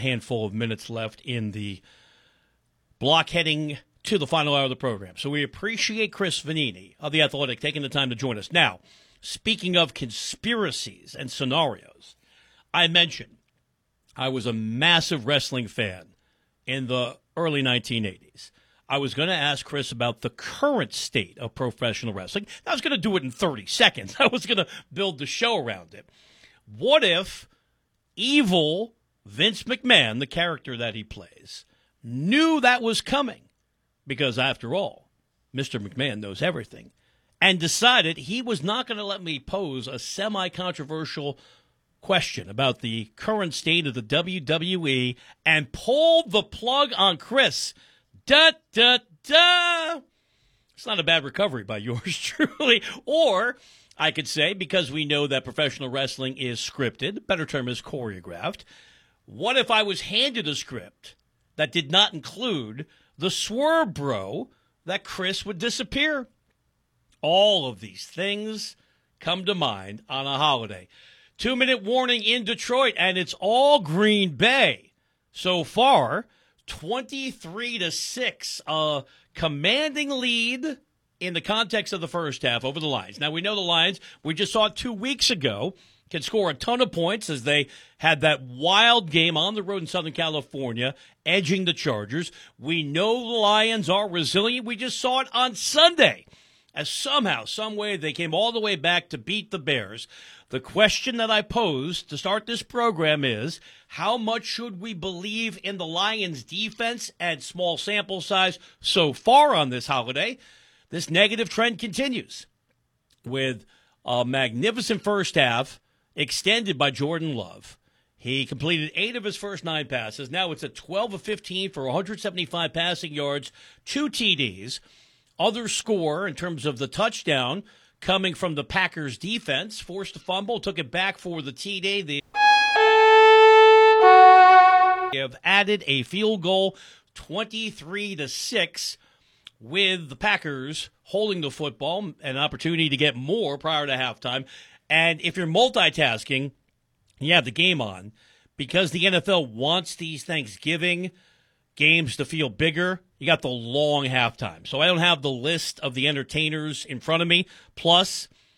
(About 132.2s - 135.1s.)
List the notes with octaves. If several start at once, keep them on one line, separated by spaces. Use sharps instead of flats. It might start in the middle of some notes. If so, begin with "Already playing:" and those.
G#5
A4
F#4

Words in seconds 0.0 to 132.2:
handful of minutes left in the block heading to the final hour of the program. So we appreciate Chris Vannini of The Athletic taking the time to join us. Now, speaking of conspiracies and scenarios, I mentioned I was a massive wrestling fan in the early 1980s. I was going to ask Chris about the current state of professional wrestling. I was going to do it in 30 seconds. I was going to build the show around it. What if evil Vince McMahon, the character that he plays, knew that was coming? Because after all, Mr. McMahon knows everything and decided he was not going to let me pose a semi controversial question about the current state of the WWE and pulled the plug on Chris. Da da da. It's not a bad recovery by yours truly. Or I could say, because we know that professional wrestling is scripted, better term is choreographed. What if I was handed a script that did not include the swerve bro that Chris would disappear? All of these things come to mind on a holiday. Two minute warning in Detroit, and it's all Green Bay. So far, 23 to 6. A commanding lead in the context of the first half over the Lions. Now, we know the Lions, we just saw it two weeks ago, can score a ton of points as they had that wild game on the road in Southern California, edging the Chargers. We know the Lions are resilient. We just saw it on Sunday as somehow, some way, they came all the way back to beat the Bears. The question that I posed to start this program is how much should we believe in the Lions defense and small sample size so far on this holiday? This negative trend continues with a magnificent first half extended by Jordan Love. He completed eight of his first nine passes. Now it's at 12 of 15 for 175 passing yards, two TDs. Other score in terms of the touchdown coming from the Packers defense, forced a fumble, took it back for the TD. They